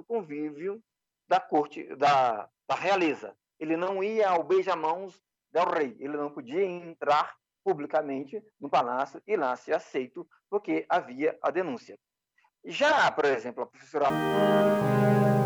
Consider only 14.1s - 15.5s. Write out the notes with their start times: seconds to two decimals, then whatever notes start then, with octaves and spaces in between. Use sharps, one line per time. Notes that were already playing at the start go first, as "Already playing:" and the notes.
Already playing: D#3 A#3 D#4 G4
14.31 G#3
14.81 C3 D#3 G3 G#3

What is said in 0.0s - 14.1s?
convívio da corte, da, da realeza. Ele não ia ao beijamãos del rei, ele não podia entrar publicamente no palácio e lá ser aceito, porque havia a denúncia. Já, por exemplo, a professora